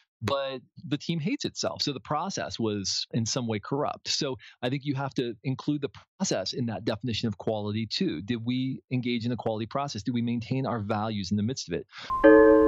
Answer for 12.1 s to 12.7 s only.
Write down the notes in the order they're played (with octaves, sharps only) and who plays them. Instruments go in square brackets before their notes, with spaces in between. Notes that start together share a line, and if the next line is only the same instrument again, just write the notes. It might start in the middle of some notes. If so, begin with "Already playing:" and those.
Already playing: [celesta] C6
D#4 A4 C#5